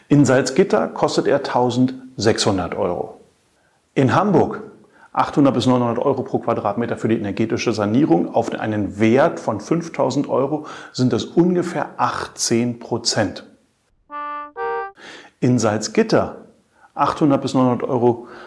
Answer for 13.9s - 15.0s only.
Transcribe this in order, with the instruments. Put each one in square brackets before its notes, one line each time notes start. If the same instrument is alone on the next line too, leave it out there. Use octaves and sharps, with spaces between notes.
[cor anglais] D4
[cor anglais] G4 [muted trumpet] A#4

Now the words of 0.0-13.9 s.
In Salzgitter kostet er 1600 Euro. In Hamburg 800 bis 900 Euro pro Quadratmeter für die energetische Sanierung. Auf einen Wert von 5000 Euro sind das ungefähr 18 Prozent.